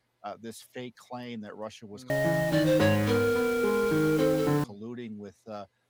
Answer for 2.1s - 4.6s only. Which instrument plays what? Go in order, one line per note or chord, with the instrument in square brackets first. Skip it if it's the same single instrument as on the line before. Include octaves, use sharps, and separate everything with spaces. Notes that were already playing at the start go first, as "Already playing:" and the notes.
Already playing: [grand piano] C#3 [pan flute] D#5
[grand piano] E3
[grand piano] D#3 [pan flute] D5
[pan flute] C5
[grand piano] G#2 [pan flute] C#5
[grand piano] B3 [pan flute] A#4
[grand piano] B3
G#3
D#3
[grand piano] C4 [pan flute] A4
[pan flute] A4
[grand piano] D3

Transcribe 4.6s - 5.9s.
colluding with uh,